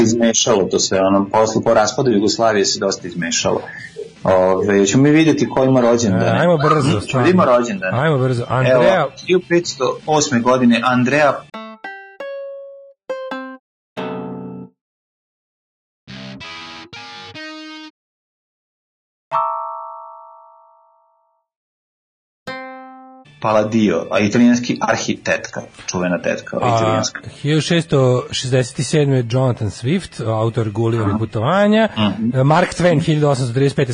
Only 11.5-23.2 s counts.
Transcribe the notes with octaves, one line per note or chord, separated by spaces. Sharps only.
A3
G4
C#5
C5
C4
F#2 C3 B3 A4 D#5
C2
E4 G#4
A#4 G#5
D#4
E5 A5 A#5 C#6 D6 E6
C4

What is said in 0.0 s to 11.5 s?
izmešalo to sve, ono, posle po raspadu Jugoslavije se dosta izmešalo. Ove, ćemo mi vidjeti ko ima rođendan. E, ajmo brzo, stvarno. Ima rođendan. Ajmo brzo. Andrea- Evo, 1508. godine Andrea